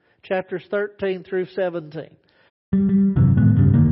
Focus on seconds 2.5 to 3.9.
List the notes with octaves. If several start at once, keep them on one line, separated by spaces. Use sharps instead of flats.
G3
G3
G#1 F#2 C3 E3
A2 D#3 G#3 B3
D2 G2 C#3 G3
F1 D3 D#3 A#3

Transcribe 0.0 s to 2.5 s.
chapters 13 through 17.